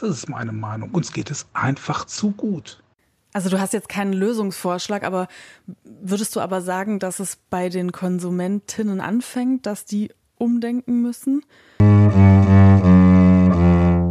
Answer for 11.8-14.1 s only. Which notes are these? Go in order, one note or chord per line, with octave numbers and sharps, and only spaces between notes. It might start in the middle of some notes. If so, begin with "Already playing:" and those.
Already playing: G#2
G2
G2
F#2
F2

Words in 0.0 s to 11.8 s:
Das ist meine Meinung. Uns geht es einfach zu gut. Also du hast jetzt keinen Lösungsvorschlag, aber würdest du aber sagen, dass es bei den Konsumentinnen anfängt, dass die umdenken müssen?